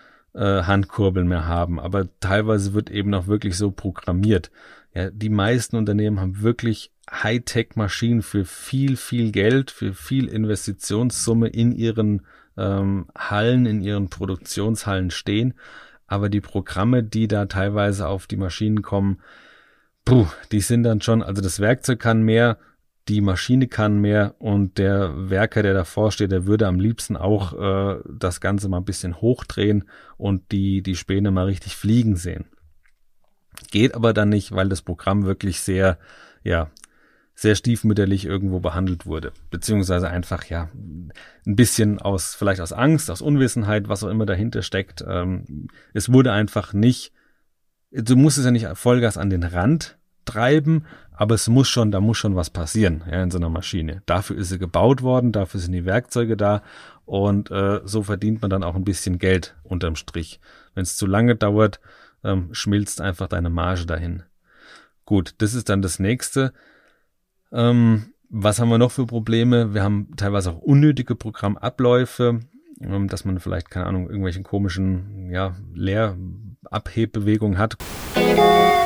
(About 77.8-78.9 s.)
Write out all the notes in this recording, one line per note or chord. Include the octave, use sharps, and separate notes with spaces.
F3 G#3 B3 G#4 B4
F#4 G#4 F5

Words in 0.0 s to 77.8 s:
äh, Handkurbeln mehr haben, aber teilweise wird eben auch wirklich so programmiert. Ja, die meisten Unternehmen haben wirklich Hightech-Maschinen für viel, viel Geld, für viel Investitionssumme in ihren ähm, Hallen, in ihren Produktionshallen stehen. Aber die Programme, die da teilweise auf die Maschinen kommen, puh, die sind dann schon, also das Werkzeug kann mehr, die Maschine kann mehr und der Werker, der davor steht, der würde am liebsten auch äh, das Ganze mal ein bisschen hochdrehen und die, die Späne mal richtig fliegen sehen. Geht aber dann nicht, weil das Programm wirklich sehr, ja, sehr stiefmütterlich irgendwo behandelt wurde. Beziehungsweise einfach, ja, ein bisschen aus, vielleicht aus Angst, aus Unwissenheit, was auch immer dahinter steckt. Ähm, es wurde einfach nicht, du musst es ja nicht Vollgas an den Rand treiben, aber es muss schon, da muss schon was passieren, ja, in so einer Maschine. Dafür ist sie gebaut worden, dafür sind die Werkzeuge da und äh, so verdient man dann auch ein bisschen Geld unterm Strich. Wenn es zu lange dauert, ähm, schmilzt einfach deine Marge dahin. Gut, das ist dann das nächste. Ähm, was haben wir noch für Probleme? Wir haben teilweise auch unnötige Programmabläufe, ähm, dass man vielleicht, keine Ahnung, irgendwelchen komischen, ja, Leerabhebbewegungen hat.